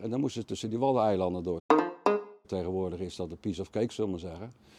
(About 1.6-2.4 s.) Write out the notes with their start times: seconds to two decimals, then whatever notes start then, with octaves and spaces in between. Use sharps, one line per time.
1.70 D#3
1.79 F3
2.06 G#3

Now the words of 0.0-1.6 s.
En dan moesten ze tussen die Waddeneilanden door.